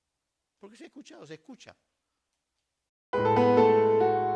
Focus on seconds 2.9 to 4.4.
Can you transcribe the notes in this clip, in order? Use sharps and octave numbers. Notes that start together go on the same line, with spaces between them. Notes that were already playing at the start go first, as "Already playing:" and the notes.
A2 G#3 B4
A4
B3 B4
A3 A4
F#4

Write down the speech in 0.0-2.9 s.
Porque se ha escuchado, se escucha.